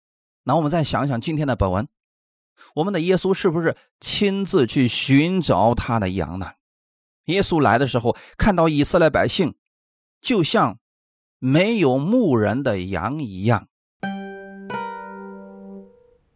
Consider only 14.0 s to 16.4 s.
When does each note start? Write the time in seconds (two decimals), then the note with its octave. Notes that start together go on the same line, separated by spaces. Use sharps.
14.03 G3 G5
14.70 A#4 B4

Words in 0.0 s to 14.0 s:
那我们再想想今天的本文，我们的耶稣是不是亲自去寻找他的羊呢？耶稣来的时候，看到以色列百姓就像没有牧人的羊一样